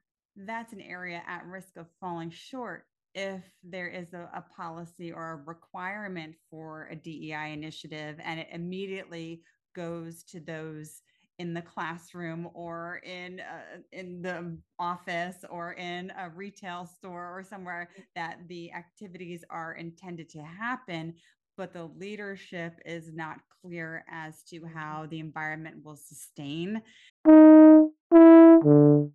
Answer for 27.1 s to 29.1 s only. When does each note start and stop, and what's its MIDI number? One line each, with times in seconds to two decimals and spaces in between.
27.27 27.82 63
28.13 28.57 64
28.64 29.03 50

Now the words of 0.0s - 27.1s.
that's an area at risk of falling short if there is a, a, policy or a requirement for a DEI initiative and it immediately goes to those in the classroom or in uh, in the office or in a retail store or somewhere that the activities are intended to happen but the leadership is not clear as to how the environment will sustain